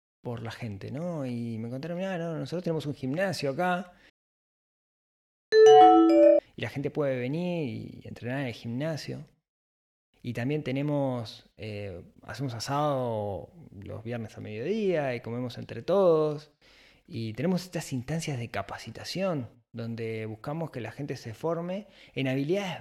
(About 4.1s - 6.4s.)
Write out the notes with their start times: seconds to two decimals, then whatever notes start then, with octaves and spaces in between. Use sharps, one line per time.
5.52 A4
5.66 F#5
5.81 E4
6.09 D5
6.23 D#5